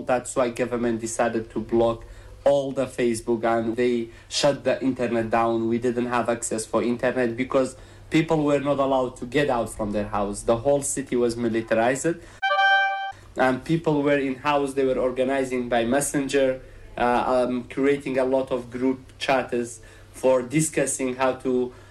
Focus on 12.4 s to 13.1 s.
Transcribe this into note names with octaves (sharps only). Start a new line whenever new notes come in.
G5
D5
G5